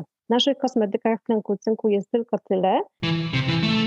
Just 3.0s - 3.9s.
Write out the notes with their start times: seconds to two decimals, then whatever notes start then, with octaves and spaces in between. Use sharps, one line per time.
3.03 E3
3.33 C3
3.49 E3
3.63 A3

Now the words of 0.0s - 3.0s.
W naszych kosmetykach tlenku cynku jest tylko tyle,